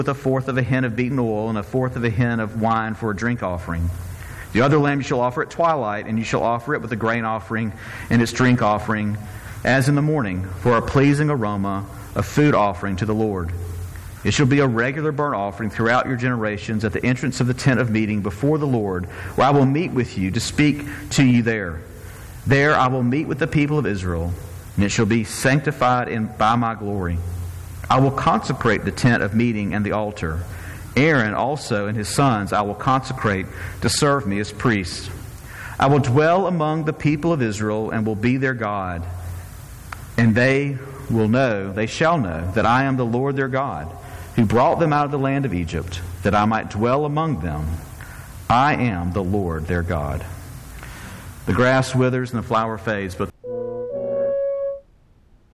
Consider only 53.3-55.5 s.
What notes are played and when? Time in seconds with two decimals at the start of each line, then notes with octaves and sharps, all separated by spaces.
53.44 A#2 A#3 B4
53.91 B2 G3 A#3 C#5